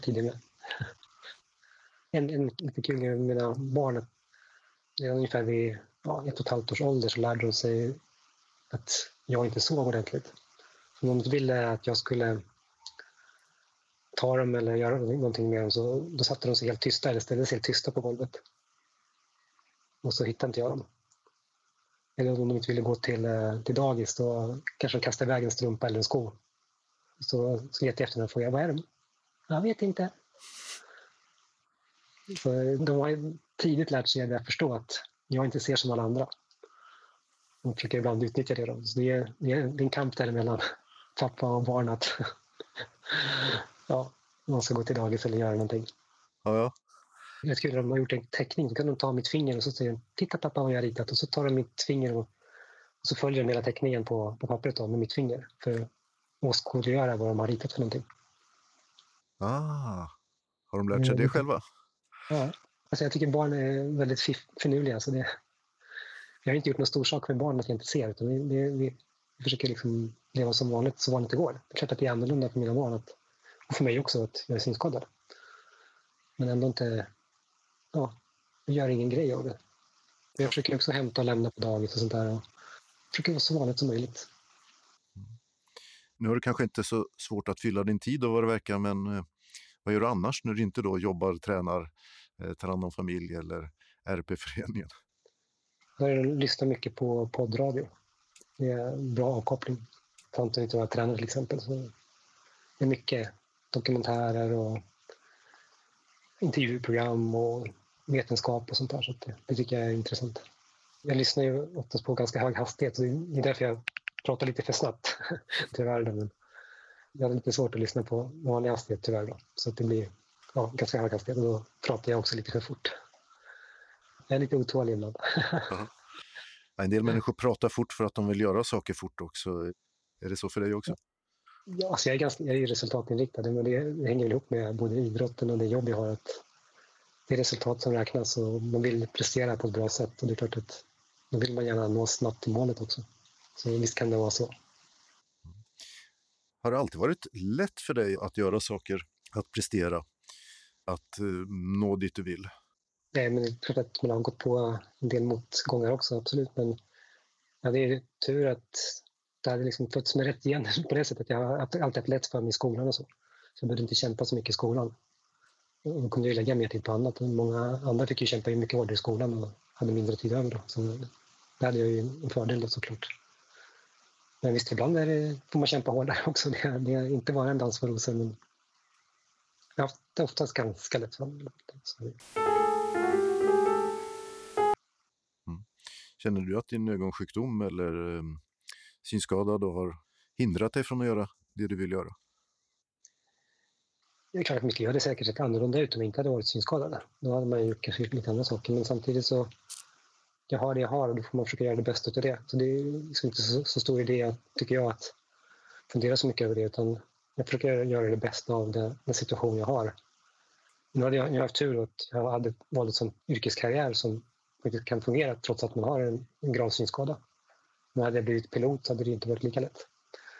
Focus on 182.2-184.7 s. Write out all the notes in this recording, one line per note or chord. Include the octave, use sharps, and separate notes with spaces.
A4
G#4
A4
F4
F#4
G4
F#4
G4
G#4
A4
G#4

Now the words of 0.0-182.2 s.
tid med. En, en lite kul grej med mina barn, är ungefär vid ja, ett och ett halvt års ålder så lärde de sig att jag inte sov ordentligt. Om de ville att jag skulle ta dem eller göra någonting med dem så då satte de sig helt tysta eller ställde sig helt tysta på golvet. Och så hittade inte jag dem. Eller om de inte ville gå till, eh, till dagis då kanske de kastade iväg en strumpa eller en sko. Så, så letade jag efter dem och frågade vad är de? Jag vet inte. Så de har tidigt lärt sig att förstå att jag inte ser som alla andra. De försöker ibland utnyttja det. Då. Så det, är, det är en kamp däremellan, pappa och barn, att ja, man ska gå till dagis eller göra någonting. Ja, ja. Jag skulle de har gjort en teckning, så kan de ta mitt finger och så säger de “Titta pappa vad jag har ritat” och så tar de mitt finger och, och så följer de hela teckningen på, på pappret då, med mitt finger för att åskådliggöra vad de har ritat för någonting. Ah, har de lärt sig det själva? Ja, alltså jag tycker barn är väldigt finurliga. Så det, jag har inte gjort någon stor sak med barn att jag inte ser, utan vi, vi, vi försöker liksom leva som vanligt, så vanligt det går. Det är klart att det är annorlunda för mina barn, att, och för mig också, att jag är synskadad. Men ändå inte, ja, jag gör ingen grej av det. Jag försöker också hämta och lämna på dagis och sånt där. Och försöker vara så vanligt som möjligt. Nu har du kanske inte så svårt att fylla din tid av vad det verkar, men eh, vad gör du annars när du inte då jobbar, tränar, eh, tar hand om familj eller RP-föreningen? Jag lyssnar mycket på poddradio. Det är bra avkoppling. Samtidigt som jag tränar till exempel. Så det är mycket dokumentärer och intervjuprogram och vetenskap och sånt där. Så det, det tycker jag är intressant. Jag lyssnar ju oftast på ganska hög hastighet. Så det är därför jag pratar lite för snabbt, tyvärr. Men jag har lite svårt att lyssna på vanlig hastighet tyvärr. Då. Så att det blir ja, ganska hög hastighet och då pratar jag också lite för fort. Jag är lite otålig ibland. En del människor pratar fort för att de vill göra saker fort också. Är det så för dig också? Ja, alltså jag, är ganska, jag är resultatinriktad, men det, hänger ihop med både idrotten och det jobb jag har. Att det är resultat som räknas och man vill prestera på ett bra sätt. Och det är klart att då vill man gärna nå snabbt till målet också. Så visst kan det vara så. Har det alltid varit lätt för dig att göra saker, att prestera, att uh, nå dit du vill? Nej, men det är klart att man har gått på en del motgångar också, absolut. Men ja, det är tur att det hade liksom fötts med rätt gener. på det sättet. Jag har alltid haft lätt för mig i skolan och så. Så jag behövde inte kämpa så mycket i skolan. Och då kunde jag lägga mer tid på annat. Många andra fick ju kämpa mycket hårdare i skolan och hade mindre tid över. Då. Så det hade jag ju en fördel då såklart. Men visst, ibland är det, får man kämpa hårdare också. Det, det är inte bara en dans för rosor, men jag har haft det oftast ganska lätt för mig.